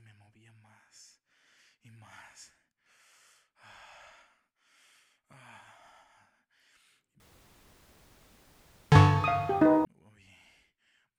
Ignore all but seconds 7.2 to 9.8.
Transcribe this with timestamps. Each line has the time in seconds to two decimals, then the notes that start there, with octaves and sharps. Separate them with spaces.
8.92 G2 D3 G#5 A5 C#6
9.24 F5 D#6
9.49 G4
9.61 D#4 B4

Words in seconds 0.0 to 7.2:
y me movía más y más. y